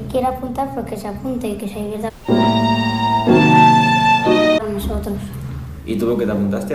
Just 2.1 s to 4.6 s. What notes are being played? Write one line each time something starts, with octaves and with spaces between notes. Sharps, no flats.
A2 G3 A#3 A#5
C3 D#3 F#3 A#3 A5
G3 A#3 D#4 F#4 D#5